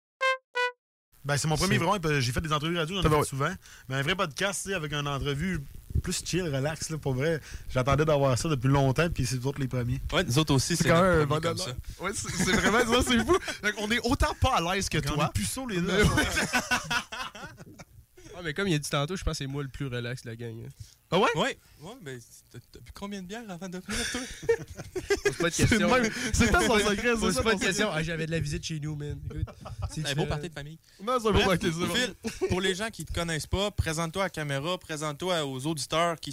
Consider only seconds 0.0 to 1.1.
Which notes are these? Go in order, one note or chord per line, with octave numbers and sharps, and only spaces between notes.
C5
B4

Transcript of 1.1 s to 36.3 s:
Ben, c'est mon premier vraiment. J'ai fait des entrevues radio, j'en ai fait souvent. Mais un vrai podcast, tu sais, avec une entrevue plus chill, relax, là, pour vrai. J'attendais d'avoir ça depuis longtemps, puis c'est vous autres les premiers. Ouais, nous autres aussi, c'est quand même un bon comme ça. Ouais, c'est vraiment ça, c'est fou. Donc, on est autant pas à l'aise que On toi. est puceaux, les deux. Mais- Ouais, mais comme il a dit tantôt, je pense que c'est moi le plus relax de la gang. hein. Ah ouais? Ouais, ouais, mais t'as t'as bu combien de bières avant de venir, toi? Pose pas de C'est questions. même- c'est ça son secret, c'est Pose ça pas de questions. Ah, J'avais de la visite chez nous, man. Écoute, c'est Un beau party de famille. Non, c'est un Bref. Phil, pour les gens qui te connaissent pas, présente-toi à la caméra, présente-toi aux auditeurs qui